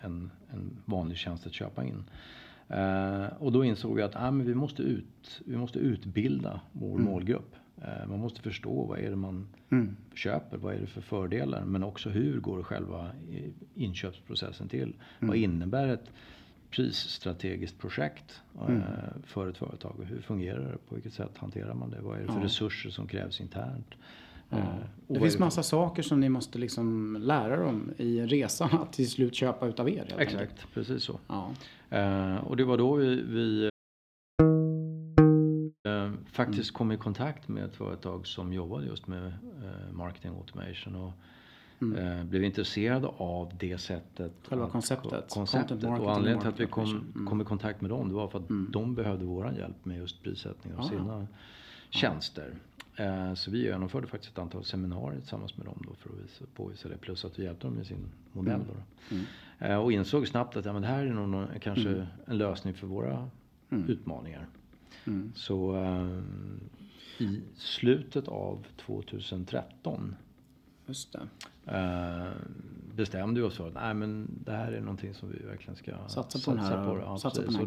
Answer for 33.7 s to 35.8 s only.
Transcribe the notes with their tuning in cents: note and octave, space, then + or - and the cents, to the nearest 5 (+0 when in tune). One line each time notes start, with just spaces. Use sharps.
D#3 +35
D#3 +0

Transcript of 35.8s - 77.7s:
eh, faktiskt Mm. kom i kontakt med ett företag som jobbade just med eh, marketing automation och eh, blev intresserade av det sättet. Mm. Själva att- konceptet. Konceptet. Och anledningen till att vi kom. Mm. kom i kontakt med dem det var för att de behövde våran hjälp med just prissättning av Ah, sina tjänster. Eh, Så vi genomförde faktiskt ett antal seminarier tillsammans med dem då för att visa, påvisa det. Plus att vi hjälpte dem med sin modell. Då då. Mm. Eh, Och insåg snabbt att ja, men det här är nog någon, kanske en lösning för våra Mm. utmaningar. Så eh, i slutet av 2013 Just det. bestämde vi oss för att nej, men det här är någonting som vi verkligen ska Satsa på den här- det. Ja, satsa på och